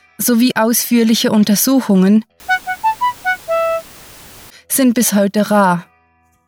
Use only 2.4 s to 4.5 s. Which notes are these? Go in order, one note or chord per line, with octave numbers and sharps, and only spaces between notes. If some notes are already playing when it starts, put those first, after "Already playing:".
F#5
F#5
A5
B5
F#5
E5